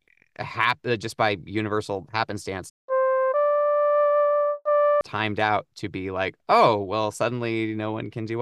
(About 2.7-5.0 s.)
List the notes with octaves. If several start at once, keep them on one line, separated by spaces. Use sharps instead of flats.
C5
D5
D5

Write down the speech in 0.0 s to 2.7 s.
hap- uh, just by universal happenstance